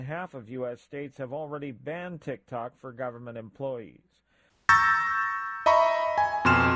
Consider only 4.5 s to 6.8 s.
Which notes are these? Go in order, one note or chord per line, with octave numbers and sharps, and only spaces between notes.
A#5 C#6 E6 G6 A6 A#6
D#5 E5 A#5 B5 C#6
G#5
F2 B2 C6 F6 E7